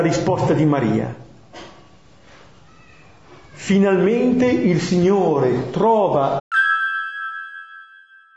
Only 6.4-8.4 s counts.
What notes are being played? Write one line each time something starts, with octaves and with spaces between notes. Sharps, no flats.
E6 G6 G#6